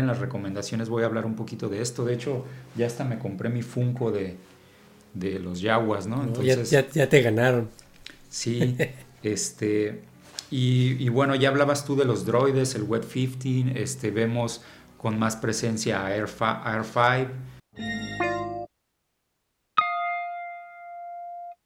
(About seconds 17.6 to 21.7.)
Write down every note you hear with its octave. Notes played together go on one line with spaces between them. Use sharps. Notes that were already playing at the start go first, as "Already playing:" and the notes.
G#1 A3 F5 A#6
E4 F4 D5
F5 D#6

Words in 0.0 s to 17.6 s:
en las recomendaciones voy a hablar un poquito de esto. De hecho, ya hasta me compré mi Funko de, de los Yaguas, ¿no? Entonces, ya, ya, te ganaron. Sí, este... Y, bueno, ya hablabas tú de los droides, el Web 15, este, vemos con más presencia a Air, 5,